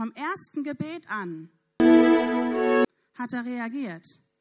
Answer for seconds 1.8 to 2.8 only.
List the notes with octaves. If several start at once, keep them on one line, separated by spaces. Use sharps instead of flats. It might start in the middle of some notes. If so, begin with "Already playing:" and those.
Already playing: B3 E4 A4
B3 F#4 A4 C#5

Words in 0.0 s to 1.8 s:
Vom ersten Gebet an